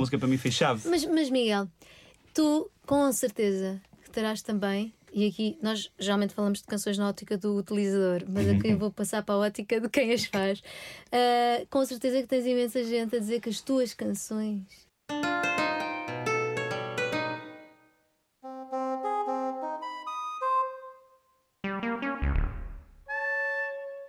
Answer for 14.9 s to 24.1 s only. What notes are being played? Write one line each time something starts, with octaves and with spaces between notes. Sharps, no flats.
D4
F4
C5
D#4
G5
B2
A4
C#5
G3
B4
D#4
C4
C4
G#4
C4
D#4
B5
D#6
C5
G3
A#3
C#4
C#2
D1
C#5 A5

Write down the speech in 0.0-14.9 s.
música para mim foi chave. Mas, mas Miguel, tu com certeza que terás também, e aqui nós geralmente falamos de canções na ótica do utilizador, mas aqui eu vou passar para a ótica de quem as faz. Ah, com certeza que tens imensa gente a dizer que as tuas canções